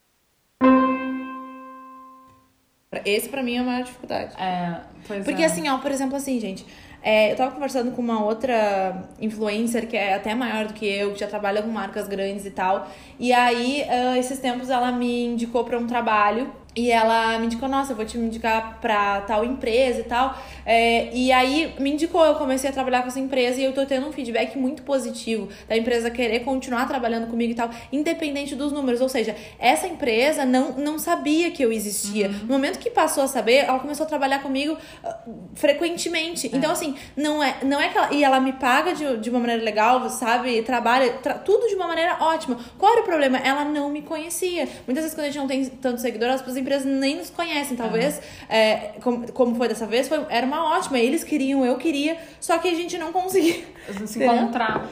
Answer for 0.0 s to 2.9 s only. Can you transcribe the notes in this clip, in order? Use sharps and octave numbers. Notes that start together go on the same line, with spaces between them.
C4 C5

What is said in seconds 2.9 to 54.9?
Esse para mim é a maior dificuldade. É, Porque é. assim, ó, por exemplo, assim, gente. É, eu tava conversando com uma outra influencer que é até maior do que eu, que já trabalha com marcas grandes e tal. E aí, uh, esses tempos, ela me indicou para um trabalho e ela me indicou, nossa, eu vou te indicar pra tal empresa e tal. É, e aí me indicou, eu comecei a trabalhar com essa empresa e eu tô tendo um feedback muito positivo da empresa querer continuar trabalhando comigo e tal, independente dos números. Ou seja, essa empresa não, não sabia que eu existia. Uhum. No momento que passou a saber, ela começou a trabalhar comigo uh, frequentemente. É. Então, assim, não é, não é que ela. E ela me paga de, de uma maneira legal, sabe? Trabalha, tra, tudo de uma maneira ótima. Qual era o problema? Ela não me conhecia. Muitas vezes, quando a gente não tem tanto seguidor, as pessoas empresas nem nos conhecem. Talvez, é, como, como foi dessa vez, foi, era uma ótima. Eles queriam, eu queria, só que a gente não conseguia. Se encontrar.